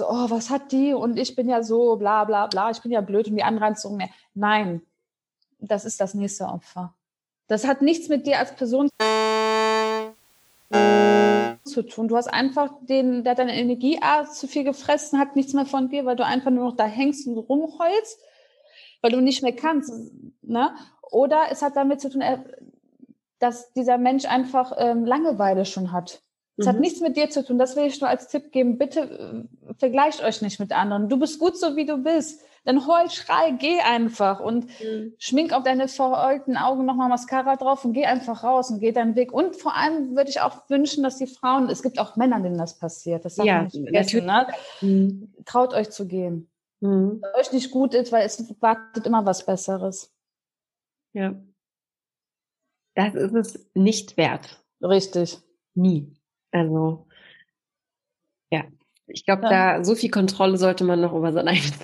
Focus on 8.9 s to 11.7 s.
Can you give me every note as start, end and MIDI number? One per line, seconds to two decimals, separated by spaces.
9.01 10.06 57
10.73 11.48 46
10.73 11.43 56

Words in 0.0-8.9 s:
so, oh, was hat die? Und ich bin ja so, bla, bla, bla, ich bin ja blöd und die anderen so mehr. Nein, das ist das nächste Opfer. Das hat nichts mit dir als Person